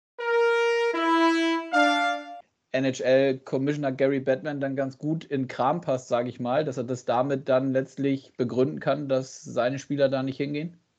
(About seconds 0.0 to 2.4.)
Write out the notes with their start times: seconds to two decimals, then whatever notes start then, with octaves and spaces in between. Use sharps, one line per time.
0.19 A#4
0.93 E4
1.72 D4 F5